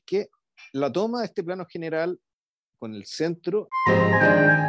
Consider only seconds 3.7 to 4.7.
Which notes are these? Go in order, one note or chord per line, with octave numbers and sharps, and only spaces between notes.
C6
G#2 F3 G#3 C4 G4 A#5
G#5
D#3 G#3 D4 G5
G#5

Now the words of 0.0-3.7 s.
que la toma de este plano general con el centro